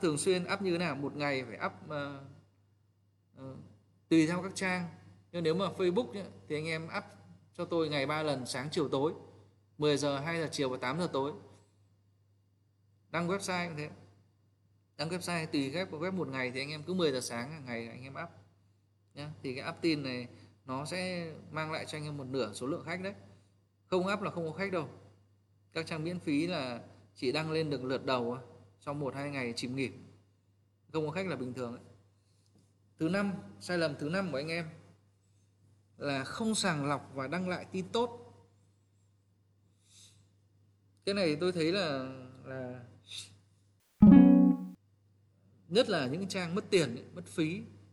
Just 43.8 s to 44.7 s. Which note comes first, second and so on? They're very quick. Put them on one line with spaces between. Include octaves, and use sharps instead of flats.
G#3 F#3 C#4 B3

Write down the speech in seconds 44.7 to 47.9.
nhất là những trang mất tiền mất phí